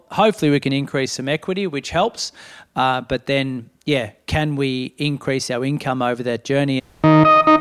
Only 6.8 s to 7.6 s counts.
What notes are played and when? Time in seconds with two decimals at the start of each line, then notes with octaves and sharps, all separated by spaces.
7.04 D#3
7.25 D#5
7.47 D#4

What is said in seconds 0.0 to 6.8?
Hopefully, we can increase some equity, which helps. Uh, but then yeah, can we increase our income over that journey?